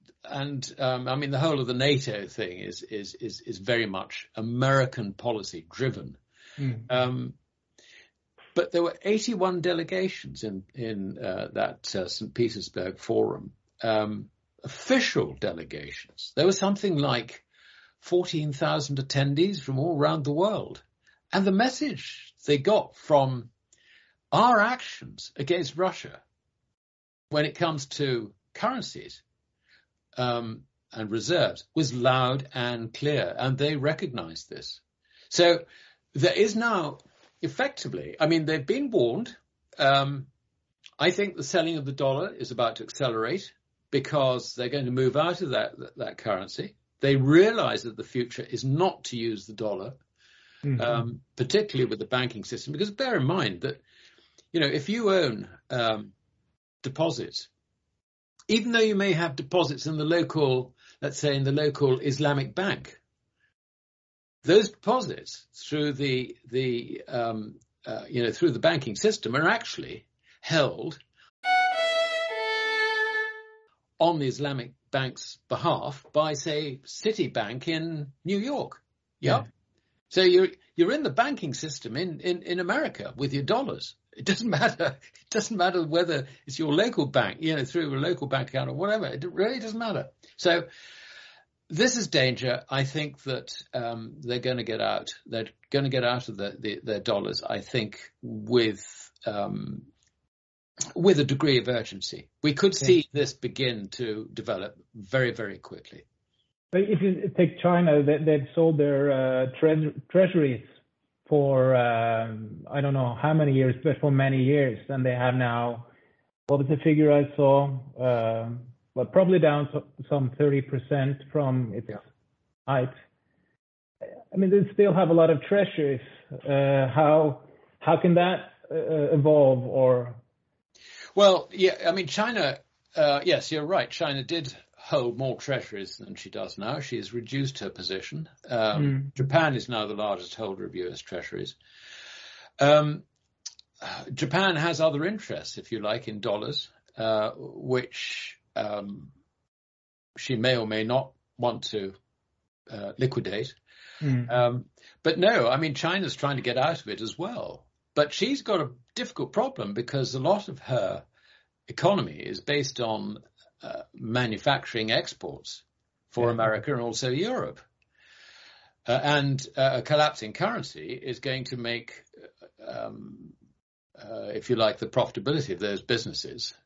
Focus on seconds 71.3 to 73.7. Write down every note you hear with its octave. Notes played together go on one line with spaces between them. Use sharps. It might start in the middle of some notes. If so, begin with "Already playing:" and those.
F#5
E5
A4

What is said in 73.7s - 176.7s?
on the Islamic bank's behalf by say Citibank in New York. Yeah. So you're you're in the banking system in, in, in America with your dollars. It doesn't matter. It doesn't matter whether it's your local bank, you know, through a local bank account or whatever. It really doesn't matter. So this is danger. I think that um, they're going to get out. They're going to get out of the, the, their dollars. I think with um, with a degree of urgency. We could see this begin to develop very, very quickly. If you take China, they, they've sold their uh, tre- treasuries for um, I don't know how many years, but for many years, and they have now. What was the figure I saw? Uh, well, probably down some 30% from its yeah. height. I mean, they still have a lot of treasuries. Uh, how how can that uh, evolve or? Well, yeah, I mean, China. Uh, yes, you're right. China did hold more treasuries than she does now. She has reduced her position. Um, mm. Japan is now the largest holder of U.S. treasuries. Um, Japan has other interests, if you like, in dollars, uh, which um, she may or may not want to uh, liquidate. Mm. Um, but no, I mean, China's trying to get out of it as well. But she's got a difficult problem because a lot of her economy is based on uh, manufacturing exports for yeah. America and also Europe. Uh, and uh, a collapsing currency is going to make, um, uh, if you like, the profitability of those businesses.